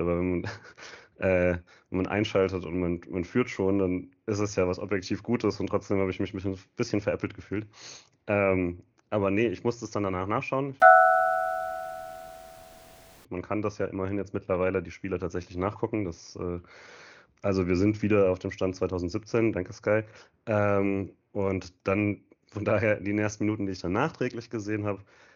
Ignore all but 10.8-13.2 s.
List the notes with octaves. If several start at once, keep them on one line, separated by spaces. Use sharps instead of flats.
E5 F#5 E6 F#6